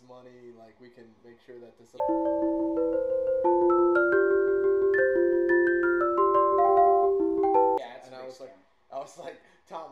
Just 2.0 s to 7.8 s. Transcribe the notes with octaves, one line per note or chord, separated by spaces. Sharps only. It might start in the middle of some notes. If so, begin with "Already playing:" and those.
Already playing: C5 D5 A5
E4
D5
E4
E4
B4
C5
C5
C5
F4 A5
F4
E6
F4
D5 F6
G4 G6
G4
G4
G4
G4
A6
C5 G6
F4
F4
F4 A6
F4 G6
F4 F6
D5 E6
G4 C6
D5 C6
G4
F5
G4 G5
F5
G4
G4
E4
G4
G5
B4 A5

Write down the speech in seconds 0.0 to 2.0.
money, like we can make sure that this. Doesn't,